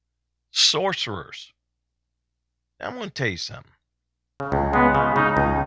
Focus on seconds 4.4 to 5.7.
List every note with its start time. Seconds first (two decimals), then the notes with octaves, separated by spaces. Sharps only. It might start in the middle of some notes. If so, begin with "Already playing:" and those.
Already playing: C#3
4.52 C#2
4.73 G#3 B3
4.95 C#3
5.16 C#3 D#4
5.37 C#2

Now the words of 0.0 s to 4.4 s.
sorcerers. Now, I'm going to tell you something.